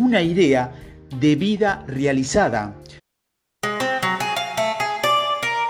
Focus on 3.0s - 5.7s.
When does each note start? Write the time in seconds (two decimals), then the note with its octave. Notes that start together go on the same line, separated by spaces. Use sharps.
3.63 G#3
3.80 C4
4.03 F#3
4.20 G#4
4.36 F5
4.57 A3
4.80 G#4
5.03 D5
5.43 A#4